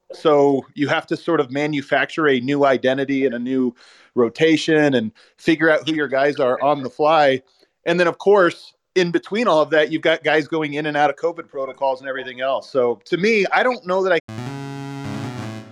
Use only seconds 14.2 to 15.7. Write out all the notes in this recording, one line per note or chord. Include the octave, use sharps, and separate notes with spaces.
A2
B2
C#3
G#2
A2
B2
G#2
A2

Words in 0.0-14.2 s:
So you have to sort of manufacture a new identity and a new rotation and figure out who your guys are on the fly. And then, of course, in between all of that, you've got guys going in and out of COVID protocols and everything else. So to me, I don't know that I